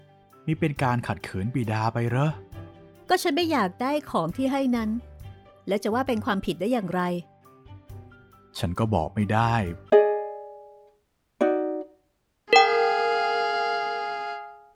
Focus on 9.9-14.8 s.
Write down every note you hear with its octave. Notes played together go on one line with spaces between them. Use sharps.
G#4 D5 D#5
D#4 F#4 D5
G#4 A#4 F5 G5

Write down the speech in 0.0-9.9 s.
มิเป็นการขัดขืนบิดาไปเหรอก็ฉันไม่อยากได้ของที่ให้นั้นแล้วจะว่าเป็นความผิดได้อย่างไรฉันก็บอกไม่ได้